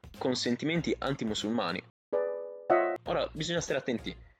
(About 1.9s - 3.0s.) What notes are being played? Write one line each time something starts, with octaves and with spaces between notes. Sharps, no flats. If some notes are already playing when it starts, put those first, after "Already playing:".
G#4 B4 D5
F4 C5 C#5 D#5 E5 F#5